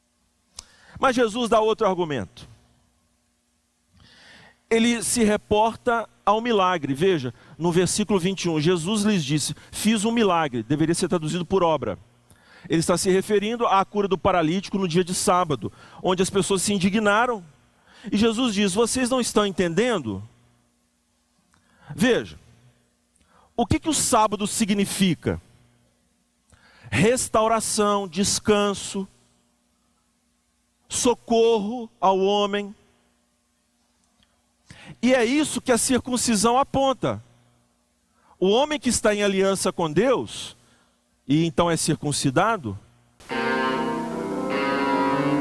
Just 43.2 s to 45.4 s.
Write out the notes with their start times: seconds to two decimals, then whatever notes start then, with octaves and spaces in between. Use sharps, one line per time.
43.31 C3 A#3
43.51 E3
43.72 A#3
43.92 E3
44.11 G2
44.31 C4
44.51 C#3 G#3
44.72 C4
44.92 F#2
45.12 D3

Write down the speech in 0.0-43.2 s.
Mas Jesus dá outro argumento. Ele se reporta ao milagre. Veja, no versículo 21, Jesus lhes disse: Fiz um milagre, deveria ser traduzido por obra. Ele está se referindo à cura do paralítico no dia de sábado, onde as pessoas se indignaram. E Jesus diz: Vocês não estão entendendo? Veja, o que, que o sábado significa? Restauração, descanso, socorro ao homem. E é isso que a circuncisão aponta. O homem que está em aliança com Deus, e então é circuncidado,